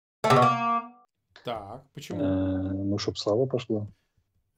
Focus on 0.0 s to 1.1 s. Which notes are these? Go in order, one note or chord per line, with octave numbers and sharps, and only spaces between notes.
A3
C3
B2
A#3